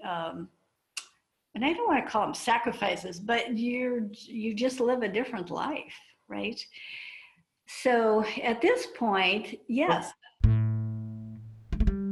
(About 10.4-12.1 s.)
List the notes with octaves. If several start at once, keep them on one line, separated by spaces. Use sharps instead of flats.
A2
G3
A3
G3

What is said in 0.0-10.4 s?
Um, and I don't want to call them sacrifices, but you you just live a different life, right? So at this point, yes,